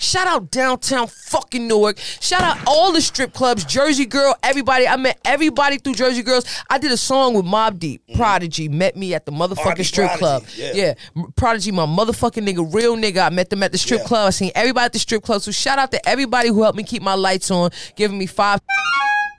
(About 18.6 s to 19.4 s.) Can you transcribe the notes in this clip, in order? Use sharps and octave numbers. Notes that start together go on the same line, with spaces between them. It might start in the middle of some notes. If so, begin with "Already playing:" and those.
G5
D#6
F6
C#6
G#5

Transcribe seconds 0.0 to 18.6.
Shout out downtown fucking Newark. Shout out all the strip clubs, Jersey Girl, everybody. I met everybody through Jersey Girls. I did a song with Mobb Deep. Prodigy met me at the motherfucking strip club. Mm-hmm. Yeah. Yeah. Prodigy, my motherfucking nigga, real nigga. I met them at the strip Yeah. club. I seen everybody at the strip club. So shout out to everybody who helped me keep my lights on, giving me five,